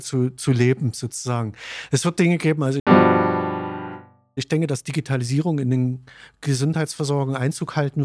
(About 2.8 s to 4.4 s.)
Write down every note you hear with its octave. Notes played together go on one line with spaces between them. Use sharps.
G2 B2 F3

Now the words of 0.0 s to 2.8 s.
zu, zu leben sozusagen. Es wird Dinge geben, also